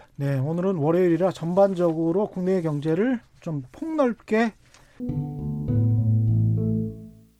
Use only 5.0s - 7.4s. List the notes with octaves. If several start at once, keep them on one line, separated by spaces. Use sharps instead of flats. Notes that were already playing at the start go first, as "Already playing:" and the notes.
Already playing: B3
D3
D2
A2 B3
A2
A1
A3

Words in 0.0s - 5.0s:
네, 오늘은 월요일이라 전반적으로 국내 경제를 좀 폭넓게